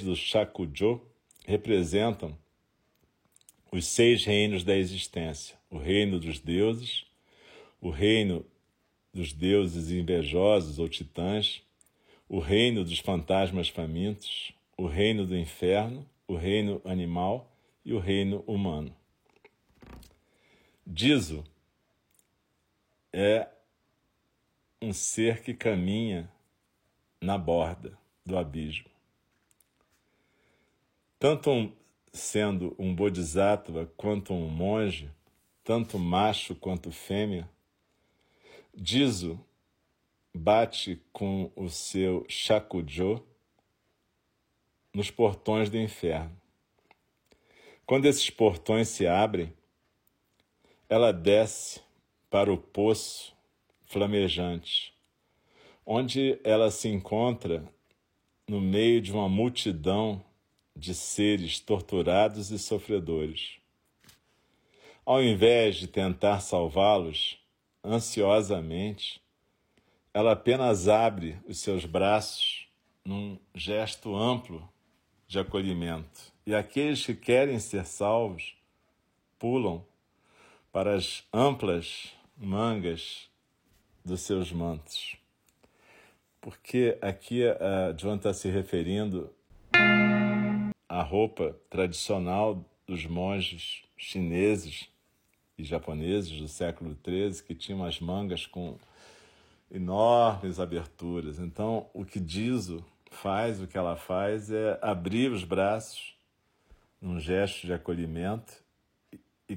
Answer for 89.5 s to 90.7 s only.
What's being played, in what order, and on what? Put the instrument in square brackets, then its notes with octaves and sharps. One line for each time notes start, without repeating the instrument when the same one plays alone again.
[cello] B2 G#3 [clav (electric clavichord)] F4